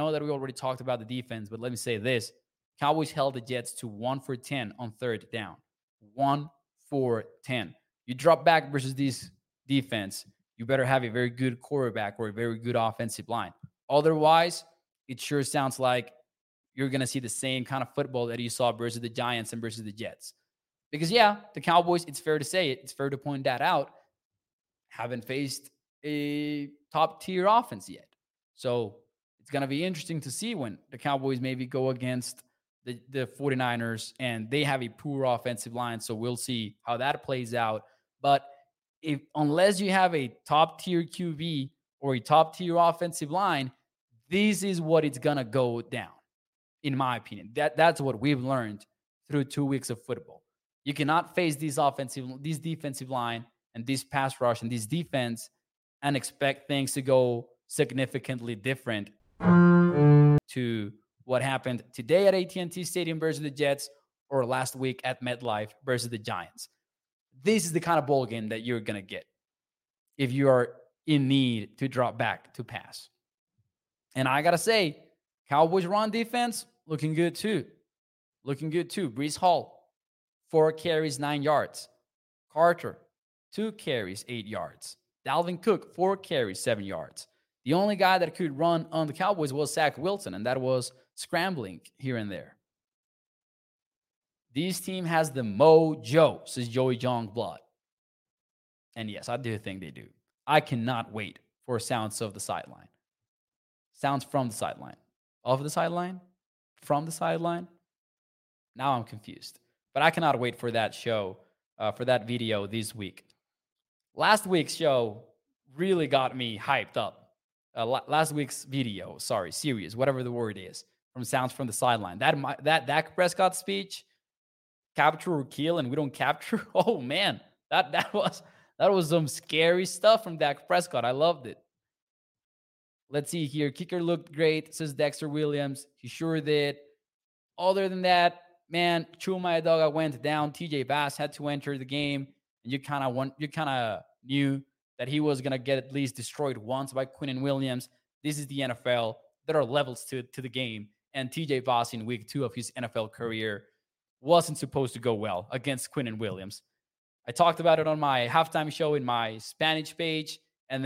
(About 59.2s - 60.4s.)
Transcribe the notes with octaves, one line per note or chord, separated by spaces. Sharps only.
F3
D3